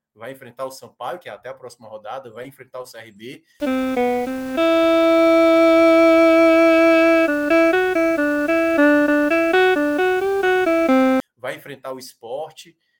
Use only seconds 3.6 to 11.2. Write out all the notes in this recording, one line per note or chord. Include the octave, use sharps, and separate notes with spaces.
D4
C4
B3
C4
E4
D4
E4
F#4
E4
D4
E4
D4
D4
E4
F#4
D4
F#4
G4
F#4
E4
C4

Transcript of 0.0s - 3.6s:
Vai enfrentar o Sampaio, que é até a próxima rodada, vai enfrentar o CRB,